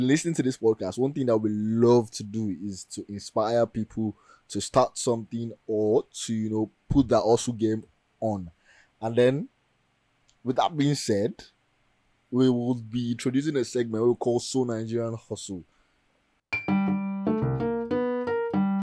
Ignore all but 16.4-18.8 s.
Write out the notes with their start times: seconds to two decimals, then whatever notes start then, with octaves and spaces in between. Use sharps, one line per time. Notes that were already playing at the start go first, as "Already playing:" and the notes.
16.53 D7
16.68 G3
16.88 G3
17.27 A3
17.42 C2
17.60 A#3
17.91 B3
18.27 A#4
18.53 G3